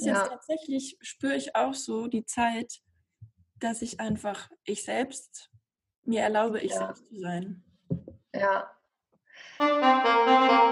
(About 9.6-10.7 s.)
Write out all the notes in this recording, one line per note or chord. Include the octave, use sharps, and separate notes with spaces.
D4
C4
A#3
C4
C4
A#3